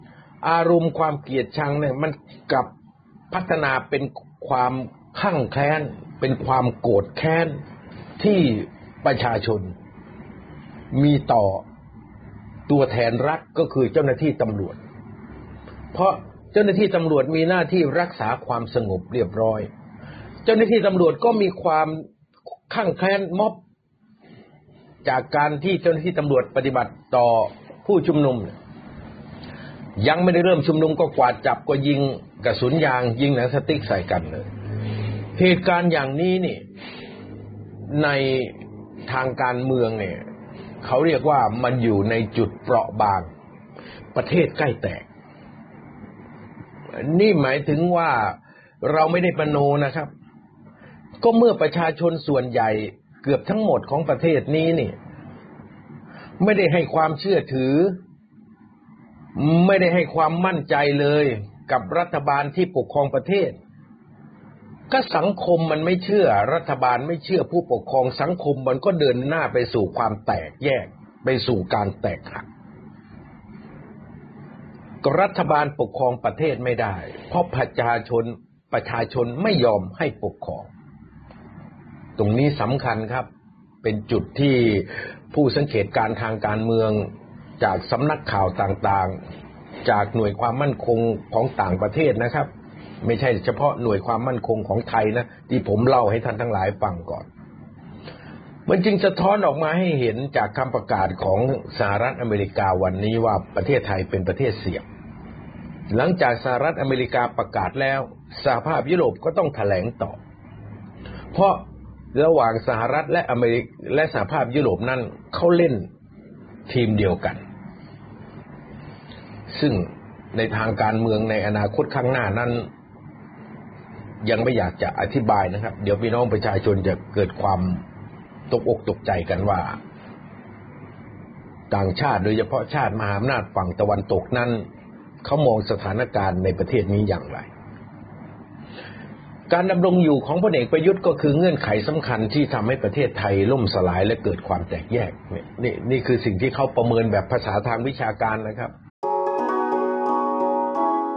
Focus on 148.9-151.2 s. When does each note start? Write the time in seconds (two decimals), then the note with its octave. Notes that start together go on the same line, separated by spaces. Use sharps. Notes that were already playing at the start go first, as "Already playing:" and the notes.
149.03 F#3 G#4
149.26 G#4
149.38 B3 D#4
149.49 F#4
149.72 F#3 G#4
150.06 B3 D#4
150.40 F#3
150.75 C#4 E4